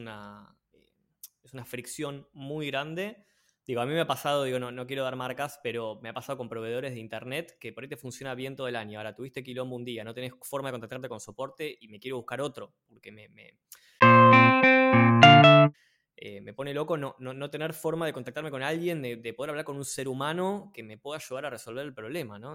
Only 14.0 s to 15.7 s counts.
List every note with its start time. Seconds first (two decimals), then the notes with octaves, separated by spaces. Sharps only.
14.02 A#2 C5
14.33 C4
14.63 C4
14.93 A#2
15.23 D3 F5
15.44 E5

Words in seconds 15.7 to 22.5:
eh, me pone loco no, no, tener forma de contactarme con alguien, de, de, poder hablar con un ser humano que me pueda ayudar a resolver el problema, ¿no?